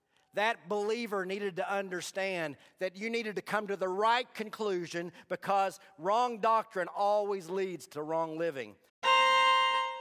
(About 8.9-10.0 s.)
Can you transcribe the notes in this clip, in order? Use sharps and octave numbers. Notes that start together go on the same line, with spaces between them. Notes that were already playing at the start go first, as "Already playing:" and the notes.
C5 A#5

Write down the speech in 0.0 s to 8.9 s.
that believer needed to understand that you needed to come to the right conclusion because wrong doctrine always leads to wrong living.